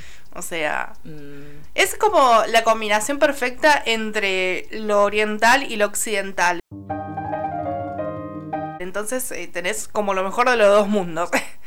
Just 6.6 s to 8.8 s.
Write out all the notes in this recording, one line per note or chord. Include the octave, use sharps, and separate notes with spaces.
G2
G2 D#5 G5
D#3
G5
G2 G#5
D#5 G5
D#3 G5
F5
D#5
G2 C#5 F5
G2
F5
D#3 C5 D#5
G2
D#3
D#3 D#5 G5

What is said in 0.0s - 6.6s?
O sea, mm. es como la combinación perfecta entre lo oriental y lo occidental.